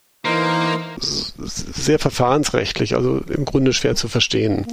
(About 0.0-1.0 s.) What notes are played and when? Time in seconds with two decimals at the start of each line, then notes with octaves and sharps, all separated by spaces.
0.25 E3 A#3 D#4 A#4 C5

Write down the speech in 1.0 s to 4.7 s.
sehr verfahrensrechtlich, also im Grunde schwer zu verstehen.